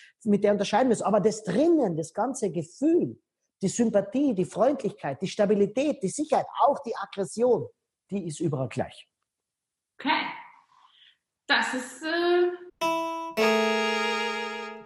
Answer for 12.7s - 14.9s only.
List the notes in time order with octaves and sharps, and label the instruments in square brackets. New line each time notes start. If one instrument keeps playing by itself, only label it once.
[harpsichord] E4
[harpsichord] A3 [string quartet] G#4 A#4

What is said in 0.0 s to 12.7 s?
mit der unterscheiden wir uns. Aber das drinnen, das ganze Gefühl, die Sympathie, die Freundlichkeit, die Stabilität, die Sicherheit, auch die Aggression, die ist überall gleich. Okay. Das ist eine äh,